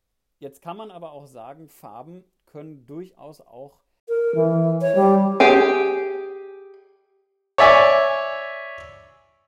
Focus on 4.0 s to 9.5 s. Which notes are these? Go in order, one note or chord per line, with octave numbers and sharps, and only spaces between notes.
A#4
E3
C#5
G3
G4 G#4 G#5
C#5 D5 E5 G#5